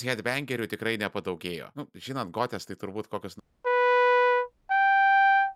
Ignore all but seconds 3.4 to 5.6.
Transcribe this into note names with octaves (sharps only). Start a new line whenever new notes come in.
B4
G5